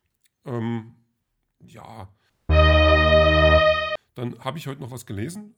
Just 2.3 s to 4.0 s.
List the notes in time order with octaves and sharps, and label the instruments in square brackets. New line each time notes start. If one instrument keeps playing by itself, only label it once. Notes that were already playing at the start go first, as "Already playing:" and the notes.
[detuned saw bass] D#2 [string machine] D#5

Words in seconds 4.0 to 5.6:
dann habe ich heute noch was gelesen.